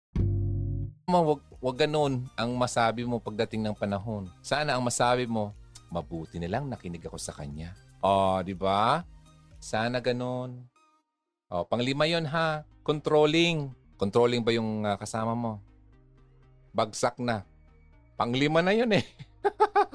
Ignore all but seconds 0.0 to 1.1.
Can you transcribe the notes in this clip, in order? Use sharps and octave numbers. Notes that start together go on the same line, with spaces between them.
G1 C#3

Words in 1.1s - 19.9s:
mo, wag, wag ganun ang masabi mo pagdating ng panahon. Sana ang masabi mo, mabuti na lang nakinig ako sa kanya. O, di ba? Sana ganun. O, panglima yon ha. Controlling. Controlling ba yung uh, kasama mo? Bagsak na. Panglima na yun eh.